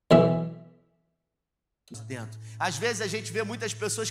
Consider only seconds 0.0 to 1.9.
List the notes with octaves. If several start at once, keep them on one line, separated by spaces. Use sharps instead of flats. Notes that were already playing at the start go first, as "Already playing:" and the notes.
B1 E3 E5